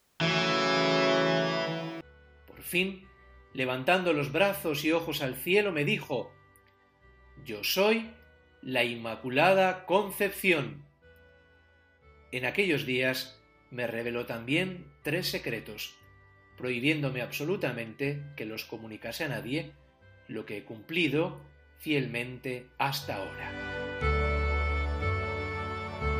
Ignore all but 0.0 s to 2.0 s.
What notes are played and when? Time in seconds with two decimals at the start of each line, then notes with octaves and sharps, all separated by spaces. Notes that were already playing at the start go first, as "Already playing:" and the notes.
0.21 C#3 E3 F#3 A3